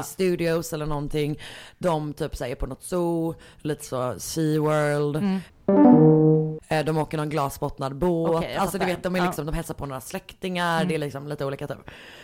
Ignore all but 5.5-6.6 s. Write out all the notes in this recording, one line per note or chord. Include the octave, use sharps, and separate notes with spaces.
G3
D4
B3
D#3